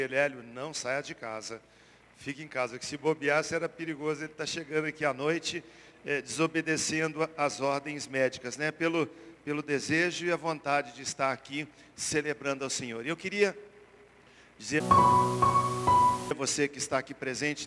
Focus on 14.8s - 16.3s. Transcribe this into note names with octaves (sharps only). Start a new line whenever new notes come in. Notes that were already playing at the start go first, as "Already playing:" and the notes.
Already playing: B2 F#3
C#6
B5
C#6
B5